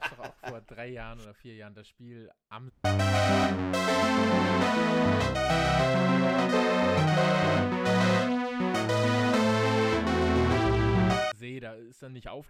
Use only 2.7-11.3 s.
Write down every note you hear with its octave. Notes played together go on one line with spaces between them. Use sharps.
G2 D#5 F#5
C4 E5 G5
C4 D#5 F#5
G3
F#2
F#2
F#2 C5 E5
C4 A4 C5
A3 A4 C5
G2
F#3
A3
B3 B4 D#5
E3
B3
G2
C2 C5 E5
C2 D#5 F#5
F#5
E3 E5 G5
C2 D#5 F#5
C3 C5 E5
F#3
C4
F#3
B3 B4 D#5
D#5
F#3 A4 C5
B3
F#2
D#3 E5 G5
D#5 F#5
F#3 C5 E5
F#3
G2
B3
F#3
A2 B4 D#5
B3 C5 E5
B3
B3
B3
F#3
A2 D#5 F#5
A2 B4 D#5
B3
A2
A3 A4 C5
A3
C4
A3
E2 E4
C4 F#4
C4 F#4
B2 F#4
A2 E4 G4
B1
A2
F#3
D#5 F#5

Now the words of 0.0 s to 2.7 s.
es doch auch vor drei Jahren oder vier Jahren das Spiel am